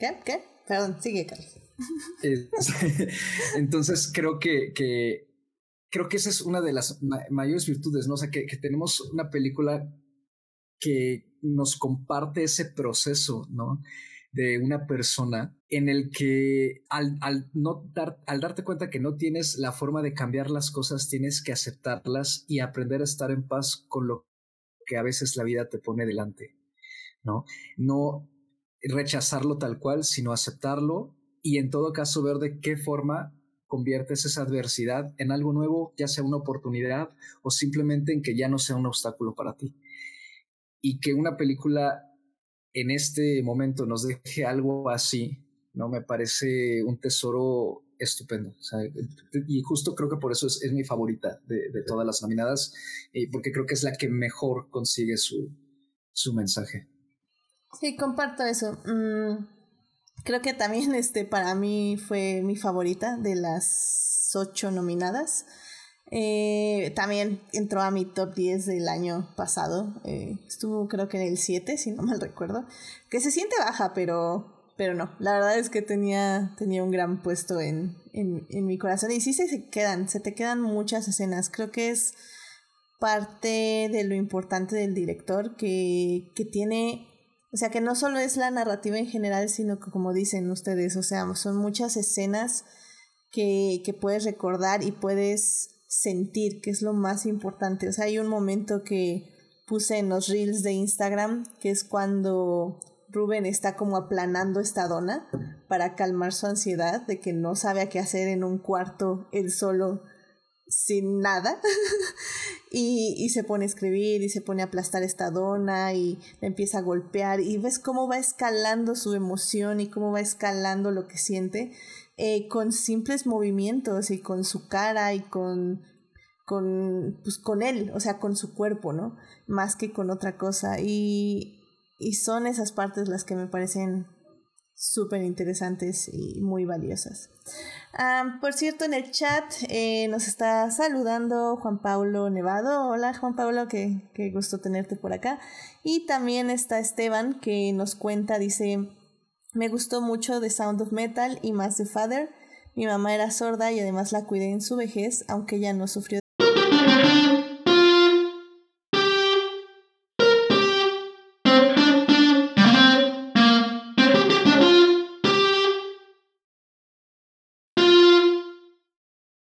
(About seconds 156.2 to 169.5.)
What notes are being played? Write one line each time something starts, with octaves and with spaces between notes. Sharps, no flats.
A#4
G4
D4
C4
D4
F4
G4
A#4
G4
C4
D4
D4
G3
A#3
C4
A#3
C4
G4
G4
D4
F4
G4
F4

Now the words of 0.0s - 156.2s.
¿Qué? ¿Qué? Perdón, sigue, Carlos. entonces creo que, que, creo que esa es una de las mayores virtudes, ¿no? O sea, que, que tenemos una película que nos comparte ese proceso, ¿no? de una persona en el que al, al, no dar, al darte cuenta que no tienes la forma de cambiar las cosas, tienes que aceptarlas y aprender a estar en paz con lo que a veces la vida te pone delante, ¿no? No rechazarlo tal cual, sino aceptarlo y en todo caso ver de qué forma conviertes esa adversidad en algo nuevo, ya sea una oportunidad o simplemente en que ya no sea un obstáculo para ti y que una película en este momento nos deje algo así, ¿no? Me parece un tesoro estupendo. y justo creo que por eso es, mi favorita de, todas las nominadas, y porque creo que es la que mejor consigue su, su mensaje. Sí, comparto eso. Mm, creo que también este para mí fue mi favorita de las ocho nominadas. Eh, también entró a mi top 10 del año pasado. Eh, estuvo creo que en el 7, si no mal recuerdo. Que se siente baja, pero, pero no. La verdad es que tenía, tenía un gran puesto en, en, en mi corazón. Y sí se quedan, se te quedan muchas escenas. Creo que es parte de lo importante del director que, que tiene... O sea, que no solo es la narrativa en general, sino que como dicen ustedes, o sea, son muchas escenas que, que puedes recordar y puedes sentir, que es lo más importante. O sea, hay un momento que puse en los reels de Instagram, que es cuando Rubén está como aplanando esta dona para calmar su ansiedad de que no sabe a qué hacer en un cuarto él solo sin nada y, y, se pone a escribir y se pone a aplastar esta dona y empieza a golpear y ves cómo va escalando su emoción y cómo va escalando lo que siente eh, con simples movimientos y con su cara y con, con, pues, con él, o sea, con su cuerpo, ¿no? Más que con otra cosa. Y, y son esas partes las que me parecen súper interesantes y muy valiosas. Ah, por cierto, en el chat eh, nos está saludando Juan Pablo Nevado. Hola Juan Pablo, qué, gusto tenerte por acá. Y también está Esteban que nos cuenta, dice, me gustó mucho The Sound of Metal y más The Father. Mi mamá era sorda y además la cuidé en su vejez, aunque ella no sufrió